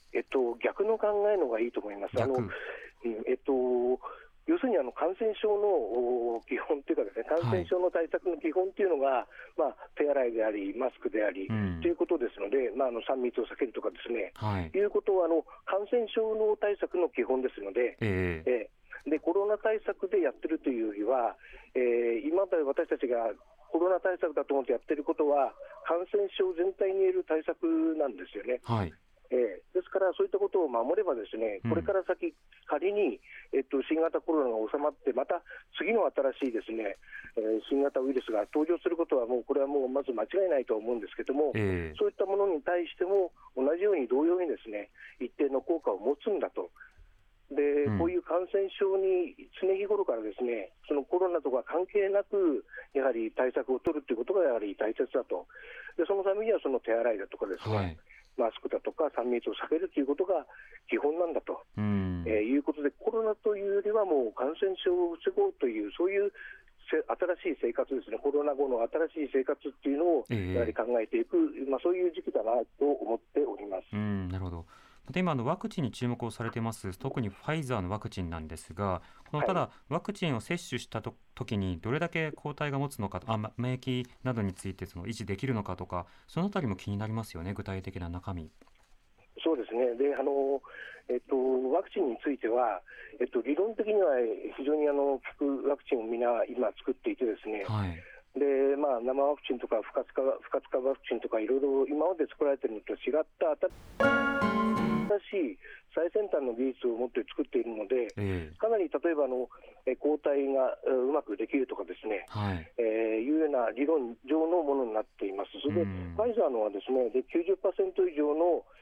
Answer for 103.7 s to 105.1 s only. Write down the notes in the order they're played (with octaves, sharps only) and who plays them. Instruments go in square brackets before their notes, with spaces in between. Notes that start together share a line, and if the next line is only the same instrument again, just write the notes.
[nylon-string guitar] A#3 C#4 [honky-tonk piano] C#5 F6
[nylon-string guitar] G3 A3 [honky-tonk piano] C6
[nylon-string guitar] D2 D#3 F#3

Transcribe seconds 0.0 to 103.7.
えっと、逆の考えのがいいと思います。あのえっと 要するにあの感染症のお基本というかですね、感染症の対策の基本というのが、まあ、手洗いであり、マスクであり、うんということですので、まあ、あの3密を避けるとかですね、はい。いうことはあの感染症の対策の基本ですので、ええええでコロナ対策でやってるというよりは、えー今まで私たちがコロナ対策だと思ってやってることは、感染症全体に言える対策なんですよね。はい。ええ。ですから、そういったことを守れば、ですねうん。これから先、仮に、えっと、新型コロナが収まって、また次の新しいですね、えー新型ウイルスが登場することは、もうこれはもうまず間違いないと思うんですけども、ええ。そういったものに対しても、同じように同様にですね一定の効果を持つんだと。でうん。こういう感染症に常日頃からですねそのコロナとか関係なく、やはり対策を取るということがやはり大切だと、でそのためにはその手洗いだとかですね、はい。マスクだとか3密を避けるということが 基本なんだと、うん。えーいうことで、コロナというよりはもう感染症を防ごうという、そういうせ新しい生活ですね、コロナ後の新しい生活っていうのをええやはり考えていく、まあ、そういう時期だなと思っております。うん、なるほど。また今あのワクチンに注目をされてます特にファイザーのワクチンなんですがこのはいただワクチンを接種したと時にどれだけ抗体が持つのかあま免疫などについてその維持できるのかとかそのあたりも気になりますよね具体的な中身。そうですねであの、えっと、ワクチンについては、えっと、理論的には非常にあの効くワクチンをみんな今作っていてですね、はい。でまあ、生ワクチンとか不活化不活化ワクチンとかいろいろ今まで作られているのと違った